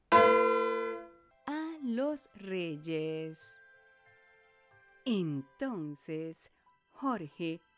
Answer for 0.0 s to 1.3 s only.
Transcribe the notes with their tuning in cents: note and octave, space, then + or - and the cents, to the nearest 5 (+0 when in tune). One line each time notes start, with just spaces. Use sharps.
A#3 -45 F4 -45 B4 +25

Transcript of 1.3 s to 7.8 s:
a los reyes. Entonces Jorge